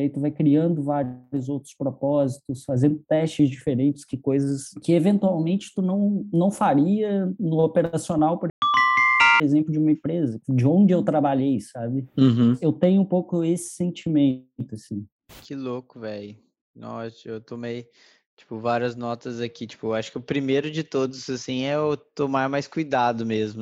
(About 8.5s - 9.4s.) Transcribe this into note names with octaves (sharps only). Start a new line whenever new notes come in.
D6
C6 B6
C7
A#5 F6 B6 D7 F7